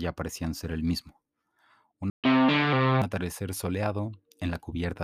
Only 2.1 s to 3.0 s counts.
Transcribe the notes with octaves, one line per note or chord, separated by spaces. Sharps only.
C3
D3
C3